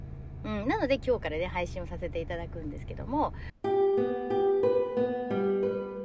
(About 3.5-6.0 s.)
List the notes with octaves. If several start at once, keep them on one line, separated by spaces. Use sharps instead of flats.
G4
B3
G4
B4
B3
G3
B4